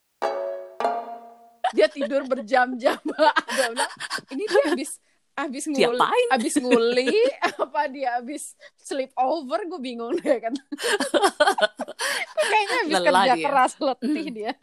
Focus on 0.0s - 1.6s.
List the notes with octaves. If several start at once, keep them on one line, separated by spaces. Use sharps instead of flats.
F#4 C#5 E5
A#3 F5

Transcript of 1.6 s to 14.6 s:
dia tidur berjam-jam ini dia habis habis nguli Diapain? habis nguli apa dia habis sleep over gue bingung deh kan. Kayaknya habis Lelah kerja dia. keras letih dia.